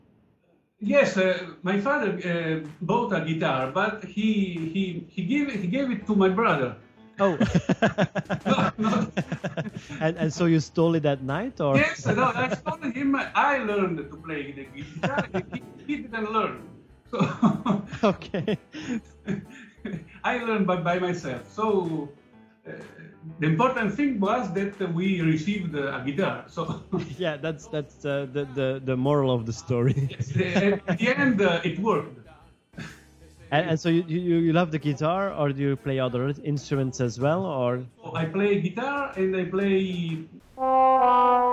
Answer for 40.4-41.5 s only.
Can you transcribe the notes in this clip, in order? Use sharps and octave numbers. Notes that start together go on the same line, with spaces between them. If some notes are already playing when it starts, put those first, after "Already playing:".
C4
B3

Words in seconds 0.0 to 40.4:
yes, uh, my father uh, bought a guitar, but he he he gave it, he gave it to my brother. oh, No, no. and and so you stole it that night, or Yes, no, I told him I learned to play the guitar. He, he didn't learn. So okay, I learned by, by myself. So uh, the important thing was that we received a guitar. So yeah, that's that's uh, the the the moral of the story. at the end, uh, it worked. and, and so you, you you love the guitar, or do you play other instruments as well, or I play guitar and I play